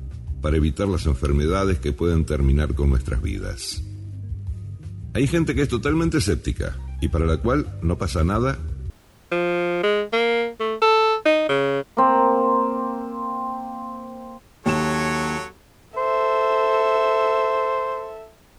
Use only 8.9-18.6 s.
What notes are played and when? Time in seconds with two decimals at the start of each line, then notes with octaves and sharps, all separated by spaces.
9.31 F3
9.83 G#3
10.13 A#3
10.60 A3
10.81 A4
11.25 D#4
11.49 C#3
11.97 A#3 C4
14.66 D#2 F#3 A4 C#5 E7
15.97 A4 C5 E5